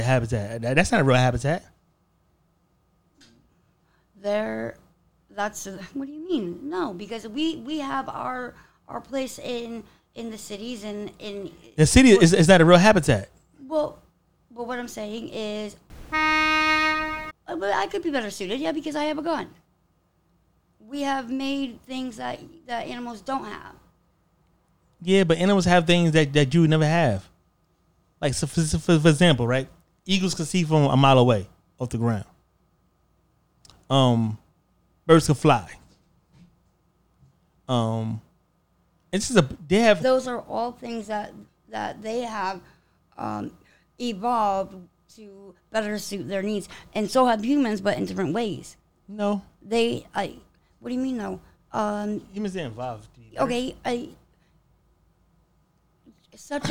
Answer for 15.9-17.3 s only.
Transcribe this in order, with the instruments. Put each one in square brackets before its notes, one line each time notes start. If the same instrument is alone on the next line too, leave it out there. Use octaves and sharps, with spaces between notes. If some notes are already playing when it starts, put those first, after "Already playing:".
[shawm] D#4